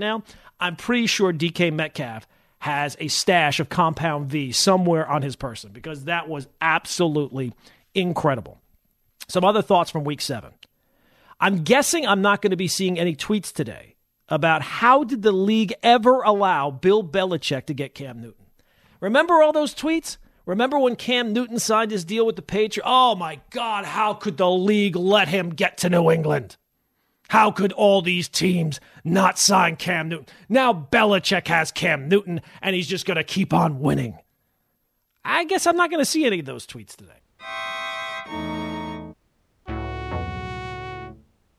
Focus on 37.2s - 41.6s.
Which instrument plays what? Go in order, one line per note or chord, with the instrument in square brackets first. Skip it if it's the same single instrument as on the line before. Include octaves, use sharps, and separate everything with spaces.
[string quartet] E5 G5 C6 C#6 D#6
E2 A2 A3 D#4 A#5 C#6
[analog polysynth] C#2 A2 [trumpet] F#4
[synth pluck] F2 B2 F#3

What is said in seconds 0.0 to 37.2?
now. I'm pretty sure DK Metcalf has a stash of Compound V somewhere on his person because that was absolutely incredible. Some other thoughts from week seven. I'm guessing I'm not going to be seeing any tweets today about how did the league ever allow Bill Belichick to get Cam Newton? Remember all those tweets? Remember when Cam Newton signed his deal with the Patriots? Oh my God, how could the league let him get to New England? How could all these teams not sign Cam Newton? Now Belichick has Cam Newton and he's just going to keep on winning. I guess I'm not going to see any of those tweets today.